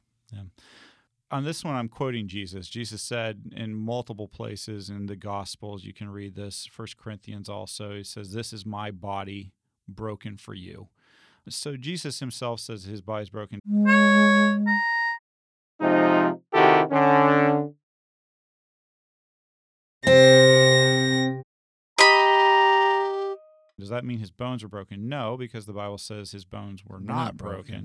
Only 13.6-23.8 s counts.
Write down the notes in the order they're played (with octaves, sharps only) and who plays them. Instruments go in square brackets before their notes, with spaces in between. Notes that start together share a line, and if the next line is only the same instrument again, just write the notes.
[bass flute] G#3
[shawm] C#5
A#5
[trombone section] C3 F3 G#3 D#4
C3 D#3 E4 F#4 G4 A4
D3 C#4
[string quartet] C3 A#6 [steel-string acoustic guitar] C4
[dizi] G4 [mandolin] D#5 B5 [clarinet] A#5